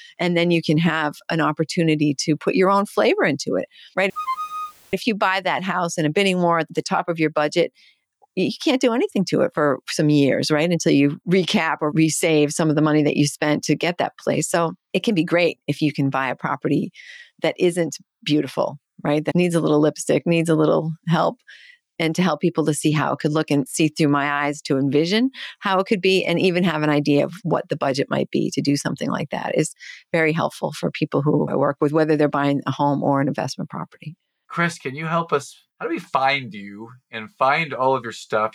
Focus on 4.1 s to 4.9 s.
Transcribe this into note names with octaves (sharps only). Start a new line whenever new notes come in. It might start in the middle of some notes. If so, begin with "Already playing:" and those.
D#6
C6
D#6